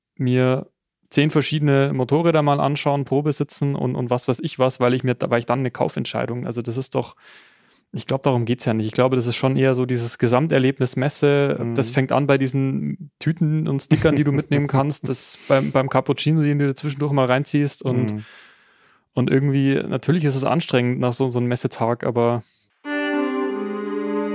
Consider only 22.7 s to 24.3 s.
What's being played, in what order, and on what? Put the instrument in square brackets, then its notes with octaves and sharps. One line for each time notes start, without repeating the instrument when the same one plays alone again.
[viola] D4 [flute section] G4
[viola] C4
[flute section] G4
[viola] G#3
[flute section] D4